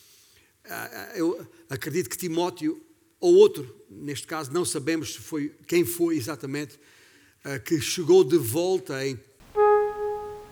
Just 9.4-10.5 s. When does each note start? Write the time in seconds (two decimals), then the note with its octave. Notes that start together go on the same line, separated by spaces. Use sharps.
9.57 G#4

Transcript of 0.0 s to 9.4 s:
Ah, ah, eu acredito que Timóteo ou outro, neste caso não sabemos foi, quem foi exatamente, uh, que chegou de volta em,